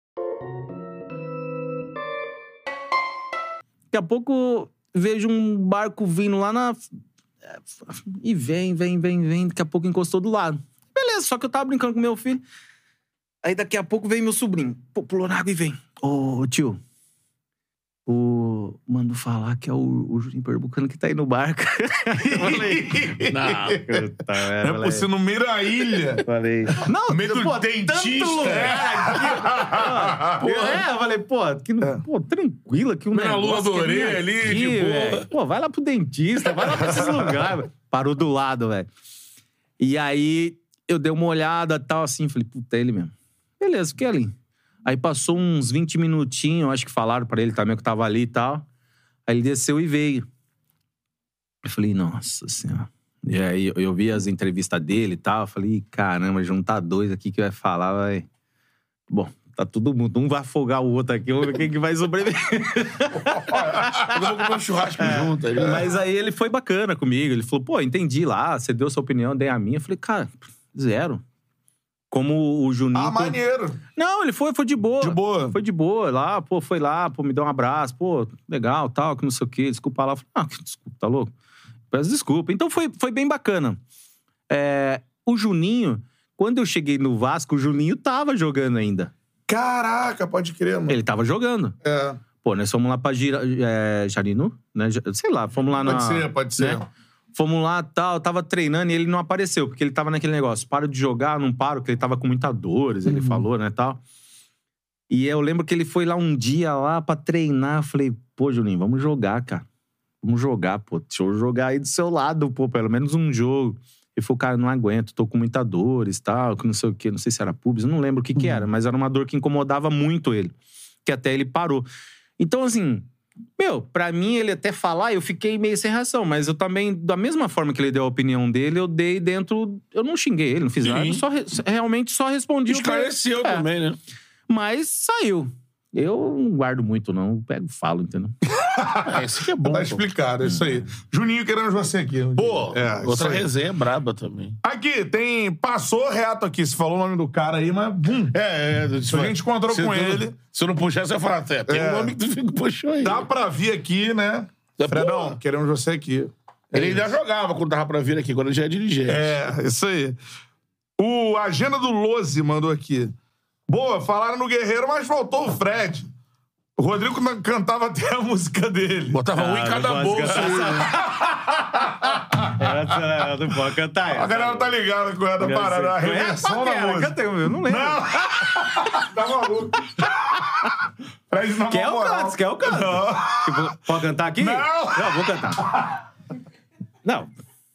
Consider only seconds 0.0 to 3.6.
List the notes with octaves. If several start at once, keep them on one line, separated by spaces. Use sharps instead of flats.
F4 A4 A#4 C5 C#5
C3 F#4 A#5
F3 C#4 A#4 E5
D#3 C4 B4 E6
A#4 C#5 D5 C6 D6 A6
C#4
C6
E5